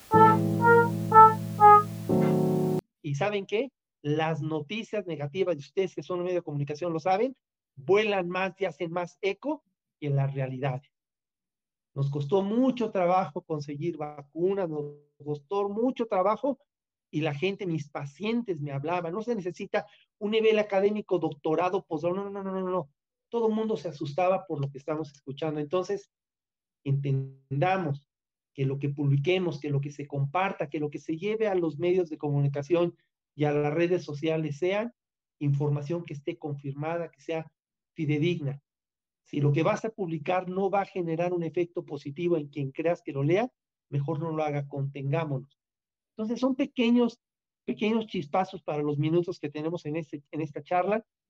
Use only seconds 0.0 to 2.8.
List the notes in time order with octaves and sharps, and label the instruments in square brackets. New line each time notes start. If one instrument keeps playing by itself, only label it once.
[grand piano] A2 E3 G#3 [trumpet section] A4
[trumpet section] A#4
A4
G#4
[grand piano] D#3 F#3 A3 C4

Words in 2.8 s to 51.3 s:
¿Y saben qué? Las noticias negativas, de ustedes que son medio de comunicación lo saben, vuelan más y hacen más eco que las realidades. Nos costó mucho trabajo conseguir vacunas, nos costó mucho trabajo y la gente, mis pacientes me hablaban, no se necesita un nivel académico, doctorado, posgrado, no, no, no, no, no. Todo el mundo se asustaba por lo que estamos escuchando. Entonces, entendamos que lo que publiquemos, que lo que se comparta, que lo que se lleve a los medios de comunicación y a las redes sociales sea información que esté confirmada, que sea fidedigna. Si lo que vas a publicar no va a generar un efecto positivo en quien creas que lo lea, mejor no lo haga, contengámonos. Entonces son pequeños, pequeños chispazos para los minutos que tenemos en, este, en esta charla